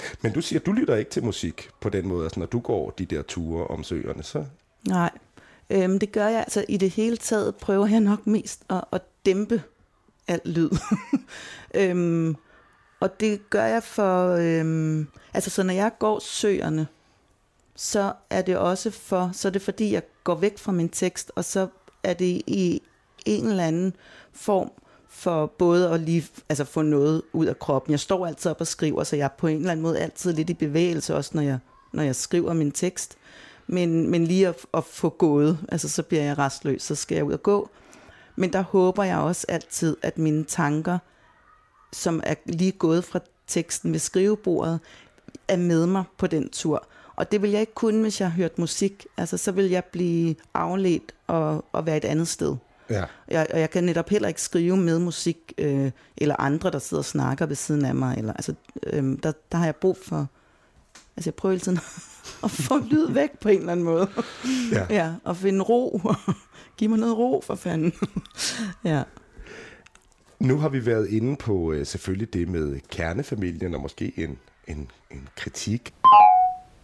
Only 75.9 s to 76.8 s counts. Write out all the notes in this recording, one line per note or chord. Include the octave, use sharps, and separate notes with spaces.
C6
G#5
F#5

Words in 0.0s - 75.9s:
Men du siger, du lytter ikke til musik på den måde, altså når du går de der ture om søerne, så... Nej, øhm, det gør jeg altså i det hele taget, prøver jeg nok mest at, at dæmpe al lyd. øhm, og det gør jeg for, øhm, altså så når jeg går søerne, så er det også for, så er det fordi, jeg går væk fra min tekst, og så er det i en eller anden form for både at lige altså få noget ud af kroppen. Jeg står altid op og skriver, så jeg er på en eller anden måde altid lidt i bevægelse, også når jeg, når jeg skriver min tekst. Men, men lige at, at få gået, altså så bliver jeg restløs, så skal jeg ud og gå. Men der håber jeg også altid, at mine tanker, som er lige gået fra teksten ved skrivebordet, er med mig på den tur. Og det vil jeg ikke kunne, hvis jeg har hørt musik. Altså, så vil jeg blive afledt og, og være et andet sted. Ja. Jeg, og jeg kan netop heller ikke skrive med musik, øh, eller andre, der sidder og snakker ved siden af mig. Eller, altså, øh, der, der har jeg brug for... Altså, jeg prøver hele tiden at få lyd væk på en eller anden måde. Ja. ja og finde ro. Giv mig noget ro, for fanden. ja. Nu har vi været inde på øh, selvfølgelig det med kernefamilien, og måske en, en, en kritik